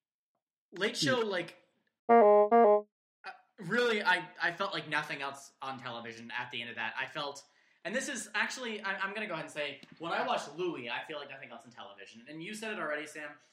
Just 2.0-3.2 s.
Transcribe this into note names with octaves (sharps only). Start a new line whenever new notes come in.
A#3
G#3
A#3
G#3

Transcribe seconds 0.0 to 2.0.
Late Show, like, uh,